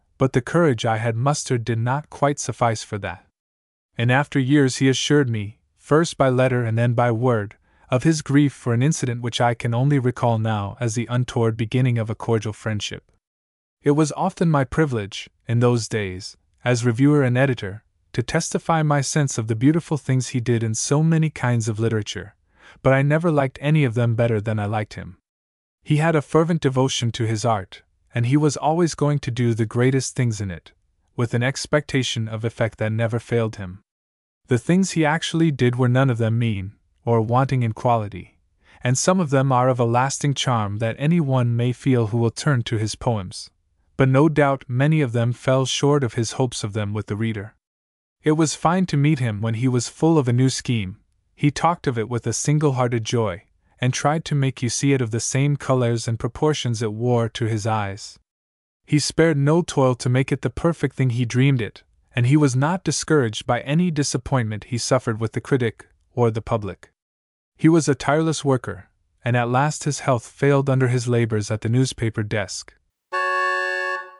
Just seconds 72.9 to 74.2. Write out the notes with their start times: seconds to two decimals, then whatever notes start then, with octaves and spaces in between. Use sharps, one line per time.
73.13 F#4 C#5 A5